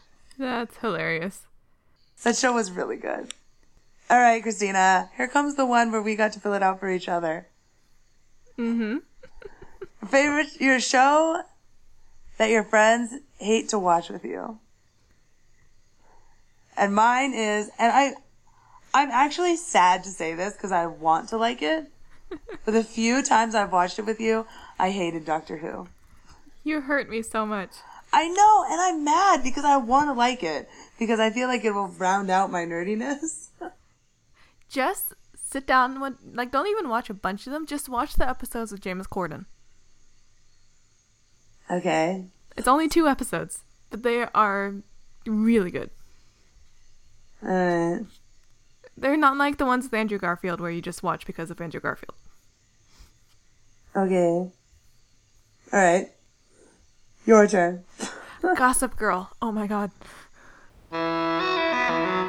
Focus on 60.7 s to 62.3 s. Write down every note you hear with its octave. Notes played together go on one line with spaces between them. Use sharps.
E3
F#4
E4
B3
E3
F#3